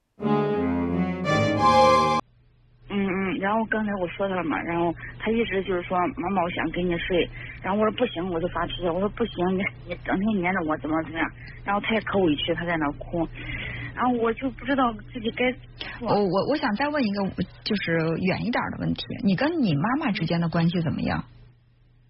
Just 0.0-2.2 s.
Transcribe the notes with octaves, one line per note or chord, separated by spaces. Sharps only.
D2 G#3
F2
F#3
A1 G#2 D#3 D5
D#2 C5 G#5 C6 D6